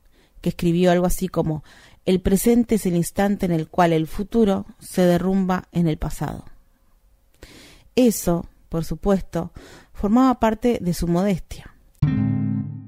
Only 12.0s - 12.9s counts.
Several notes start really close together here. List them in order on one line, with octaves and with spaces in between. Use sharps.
D3 C4 G#3 A2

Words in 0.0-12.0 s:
que escribió algo así como El presente es el instante en el cual el futuro se derrumba en el pasado. Eso, por supuesto, formaba parte de su modestia,